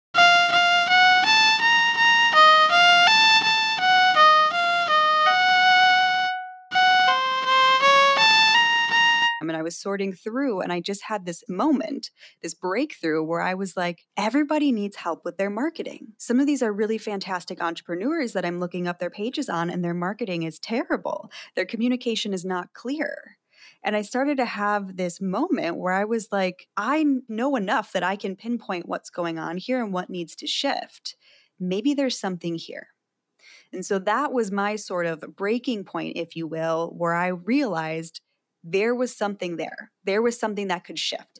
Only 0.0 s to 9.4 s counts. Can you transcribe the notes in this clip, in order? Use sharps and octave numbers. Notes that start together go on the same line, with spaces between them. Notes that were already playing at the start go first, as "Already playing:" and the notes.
F5
F5
F#5
A5
A#5
A#5
D#5
F5
A5
A5
F#5
D#5
F5
D#5
F#5
F#5
C5
C5
C#5
A5
A#5
A#5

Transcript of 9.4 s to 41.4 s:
And I was sorting through and I just had this moment, this breakthrough where I was like, everybody needs help with their marketing. Some of these are really fantastic entrepreneurs that I'm looking up their pages on and their marketing is terrible. Their communication is not clear. And I started to have this moment where I was like, I know enough that I can pinpoint what's going on here and what needs to shift. Maybe there's something here. And so that was my sort of breaking point, if you will, where I realized there was something there. There was something that could shift.